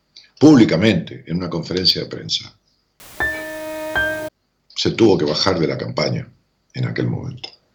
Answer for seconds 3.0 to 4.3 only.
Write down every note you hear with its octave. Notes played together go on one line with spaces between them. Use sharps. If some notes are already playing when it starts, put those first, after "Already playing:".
D#4 A6
G6